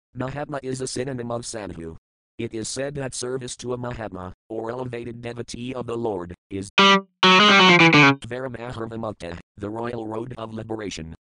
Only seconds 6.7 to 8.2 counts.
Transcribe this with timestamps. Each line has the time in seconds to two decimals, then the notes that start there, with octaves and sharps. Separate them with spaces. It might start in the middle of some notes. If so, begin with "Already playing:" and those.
6.79 G3
7.24 F#3
7.40 G#3
7.49 G3
7.60 F#3
7.69 F3
7.80 E3
7.94 D3
8.03 C#3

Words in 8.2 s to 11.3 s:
Dvaramahar the royal road of liberation.